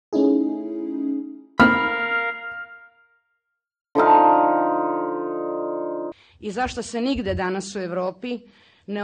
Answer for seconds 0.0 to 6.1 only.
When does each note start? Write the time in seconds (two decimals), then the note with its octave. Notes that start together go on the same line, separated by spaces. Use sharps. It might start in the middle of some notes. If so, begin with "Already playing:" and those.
0.13 A3 C#4 D#4 E4 G#4
1.60 A#3 C4 D#4 A#4 F5 B5 F6
3.95 D3 F3 D#4 F5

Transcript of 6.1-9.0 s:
i zašto se nigde danas u Evropi ne